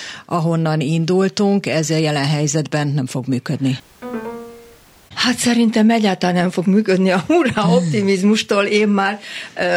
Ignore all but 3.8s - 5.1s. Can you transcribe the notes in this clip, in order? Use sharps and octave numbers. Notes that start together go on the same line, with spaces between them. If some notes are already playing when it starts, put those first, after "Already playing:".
B3
A3
A#3